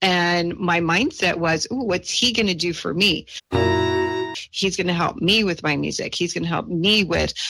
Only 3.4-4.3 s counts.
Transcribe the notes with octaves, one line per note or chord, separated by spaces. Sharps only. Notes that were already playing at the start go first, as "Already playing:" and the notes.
F#2 A#2 E4 F#4 A#5